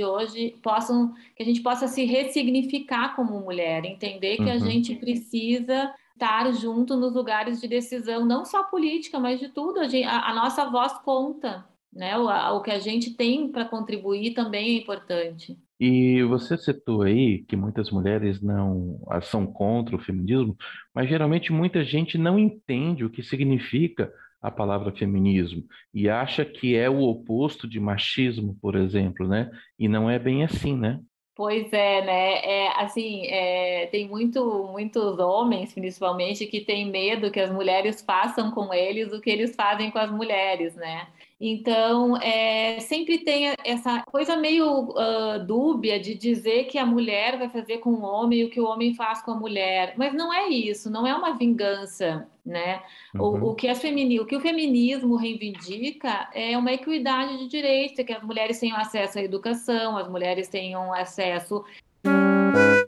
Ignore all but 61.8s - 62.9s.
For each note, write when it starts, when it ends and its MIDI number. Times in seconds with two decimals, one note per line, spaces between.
62.05 62.50 55
62.05 62.73 61
62.54 62.74 44
62.54 62.80 71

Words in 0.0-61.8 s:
hoje, possam, que a gente possa se ressignificar como mulher, entender que uhum. a gente precisa estar junto nos lugares de decisão, não só política, mas de tudo. A, gente, a, a nossa voz conta, né? O, a, o que a gente tem para contribuir também é importante. E você citou aí que muitas mulheres não são contra o feminismo, mas geralmente muita gente não entende o que significa a palavra feminismo e acha que é o oposto de machismo, por exemplo, né? E não é bem assim, né? Pois é, né? É, assim, é, tem muito, muitos homens, principalmente, que têm medo que as mulheres façam com eles o que eles fazem com as mulheres, né? Então, é, sempre tem essa coisa meio uh, dúbia de dizer que a mulher vai fazer com o homem o que o homem faz com a mulher. Mas não é isso, não é uma vingança, né? Uhum. O, o, que femini o que o feminismo reivindica é uma equidade de direitos, que as mulheres tenham acesso à educação, as mulheres tenham acesso